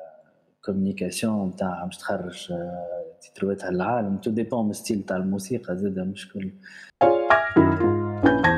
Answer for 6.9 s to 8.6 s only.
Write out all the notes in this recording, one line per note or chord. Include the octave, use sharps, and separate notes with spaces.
F4 G#4 C#5 D5 F5 G#5
E5 G#5 D6 F6 G#6 A#6
F#2 D#3 E4
G#2 F4
A#1 C#4 E4 B4 G#5 G6
E2 C5 A5 G#6 A#6